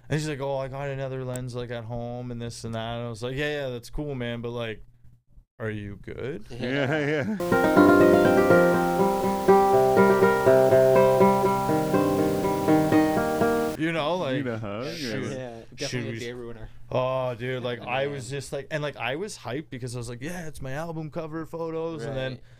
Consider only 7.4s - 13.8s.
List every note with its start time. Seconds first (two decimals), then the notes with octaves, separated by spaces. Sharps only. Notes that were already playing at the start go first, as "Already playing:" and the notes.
Already playing: F3
7.52 C4 A#4
7.64 D#4
7.76 G2 F4
7.88 F4
8.00 F3 D#5
8.13 F5
8.25 C4 G5
8.37 G4
8.50 F3 A#4
8.74 C4
8.99 G3
9.24 G3
9.48 G3 G4
9.73 C3
9.97 G3 A#4
10.10 G4
10.22 G3 A#4
10.46 C3
10.71 C3
10.95 G3 C5
11.20 G3
11.45 G3
11.69 D#3
11.93 G2 C5
12.18 D#3
12.43 G3
12.68 D#3
12.92 D#3 D#5
13.17 A#3
13.41 A#3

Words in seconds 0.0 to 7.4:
And she's like, "Oh, I got another lens like at home and this and that." And I was like, "Yeah, yeah, that's cool, man, but like, are you good?" Yeah, yeah.